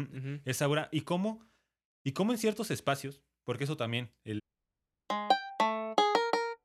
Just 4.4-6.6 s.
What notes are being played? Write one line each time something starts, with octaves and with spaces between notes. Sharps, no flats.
G#3
G5
A3
G#4
A#4
A#4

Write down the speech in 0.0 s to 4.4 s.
Ujú. Ujú. Esa aura. ¿Y cómo? Y cómo en ciertos espacios, porque eso también,